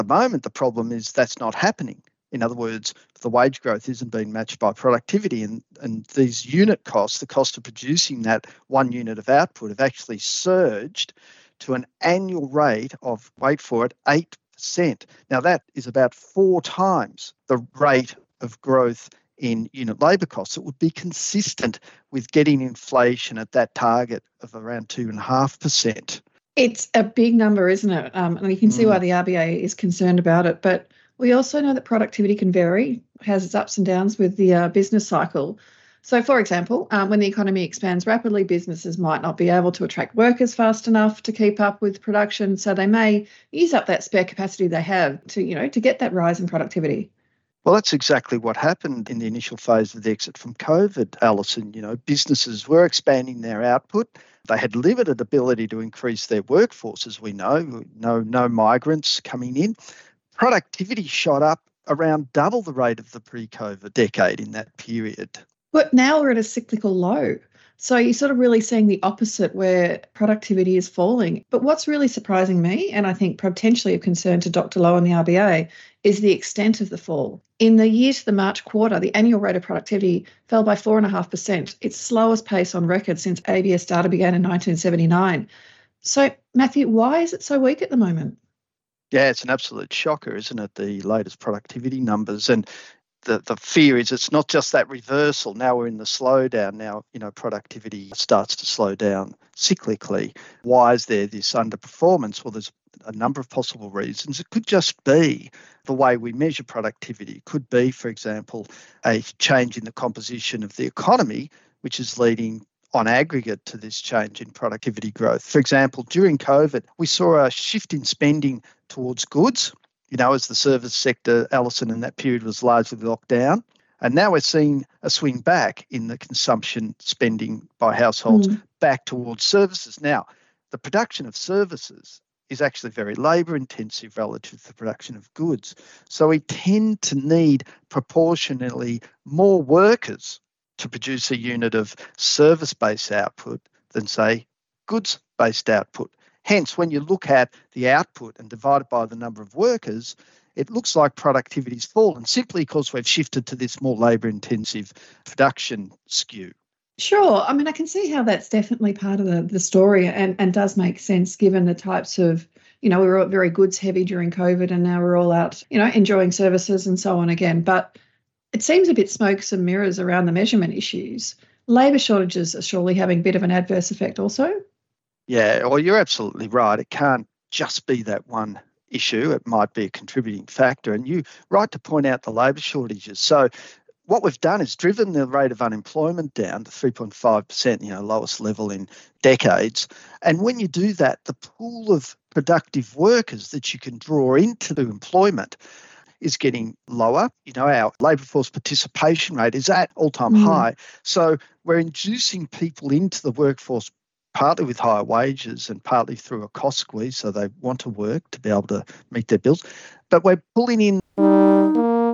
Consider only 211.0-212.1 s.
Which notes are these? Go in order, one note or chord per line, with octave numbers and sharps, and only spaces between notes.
G3 D#4
A#3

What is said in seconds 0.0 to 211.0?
moment, the problem is that's not happening. In other words, the wage growth isn't being matched by productivity, and, and these unit costs, the cost of producing that one unit of output, have actually surged to an annual rate of, wait for it, 8%. Now, that is about four times the rate of growth in unit labour costs, it would be consistent with getting inflation at that target of around 2.5%. It's a big number, isn't it? Um, and you can see mm. why the RBA is concerned about it. But we also know that productivity can vary, has its ups and downs with the uh, business cycle. So, for example, um, when the economy expands rapidly, businesses might not be able to attract workers fast enough to keep up with production. So they may use up that spare capacity they have to, you know, to get that rise in productivity. Well, that's exactly what happened in the initial phase of the exit from COVID, Allison. You know, businesses were expanding their output. They had limited ability to increase their workforce, as we know, no, no migrants coming in. Productivity shot up around double the rate of the pre COVID decade in that period. But now we're at a cyclical low. So you're sort of really seeing the opposite where productivity is falling. But what's really surprising me, and I think potentially of concern to Dr. Lowe and the RBA, is the extent of the fall. In the year to the March quarter, the annual rate of productivity fell by 4.5%, its slowest pace on record since ABS data began in 1979. So, Matthew, why is it so weak at the moment? Yeah, it's an absolute shocker, isn't it? The latest productivity numbers. And the, the fear is it's not just that reversal. Now we're in the slowdown. Now, you know, productivity starts to slow down cyclically. Why is there this underperformance? Well, there's a number of possible reasons. It could just be the way we measure productivity. It could be, for example, a change in the composition of the economy, which is leading on aggregate to this change in productivity growth. For example, during COVID, we saw a shift in spending towards goods you know, as the service sector, Allison, in that period was largely locked down. And now we're seeing a swing back in the consumption spending by households mm. back towards services. Now, the production of services is actually very labour intensive relative to the production of goods. So we tend to need proportionally more workers to produce a unit of service based output than, say, goods based output. Hence, when you look at the output and divide it by the number of workers, it looks like productivity's fallen simply because we've shifted to this more labour intensive production skew. Sure. I mean, I can see how that's definitely part of the, the story and, and does make sense given the types of, you know, we were very goods heavy during COVID and now we're all out, you know, enjoying services and so on again. But it seems a bit smokes and mirrors around the measurement issues. Labour shortages are surely having a bit of an adverse effect also. Yeah, well, you're absolutely right. It can't just be that one issue. It might be a contributing factor. And you right to point out the labour shortages. So what we've done is driven the rate of unemployment down to 3.5%, you know, lowest level in decades. And when you do that, the pool of productive workers that you can draw into employment is getting lower. You know, our labour force participation rate is at all time mm. high. So we're inducing people into the workforce partly with higher wages and partly through a cost squeeze. So they want to work to be able to meet their bills. But we're pulling in